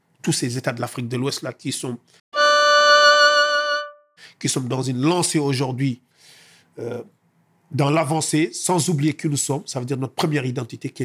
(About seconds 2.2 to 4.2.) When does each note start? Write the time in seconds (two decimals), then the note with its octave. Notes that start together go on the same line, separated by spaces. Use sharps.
2.35 D5 F#6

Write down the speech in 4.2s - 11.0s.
qui sont dans une lancée aujourd'hui euh, dans l'avancée, sans oublier qui nous sommes, ça veut dire notre première identité qui est